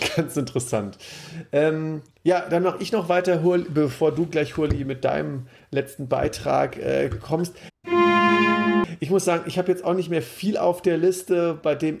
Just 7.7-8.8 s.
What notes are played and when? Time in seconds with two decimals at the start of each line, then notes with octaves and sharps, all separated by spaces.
7.90 A2 G#3 F4